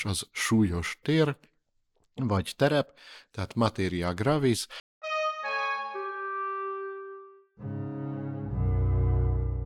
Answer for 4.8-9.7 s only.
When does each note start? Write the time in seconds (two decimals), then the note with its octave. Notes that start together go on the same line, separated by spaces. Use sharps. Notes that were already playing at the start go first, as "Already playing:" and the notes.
5.03 D#5
5.44 A3 C#5 G#5
5.95 G4
7.59 G#2 C#3
8.47 B1 F#2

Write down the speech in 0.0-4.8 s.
az súlyos tér, vagy terep, tehát materia gravis,